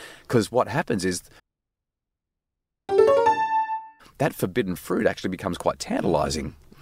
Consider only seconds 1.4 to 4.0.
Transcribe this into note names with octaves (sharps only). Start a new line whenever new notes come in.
G4
A4
C#5
A#4
A5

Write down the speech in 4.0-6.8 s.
that forbidden fruit actually becomes quite tantalizing.